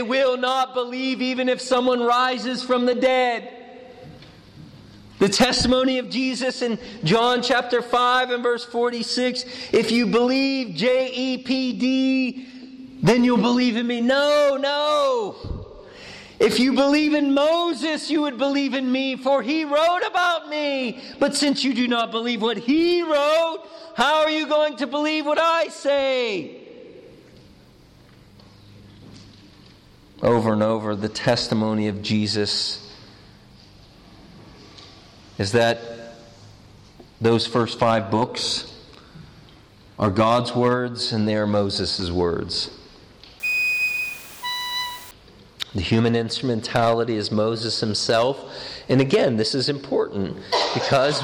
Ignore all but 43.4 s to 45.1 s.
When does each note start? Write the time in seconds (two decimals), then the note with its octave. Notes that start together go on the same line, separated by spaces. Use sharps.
43.43 D#7
44.42 B5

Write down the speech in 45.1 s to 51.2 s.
The human instrumentality is Moses himself. And again, this is important because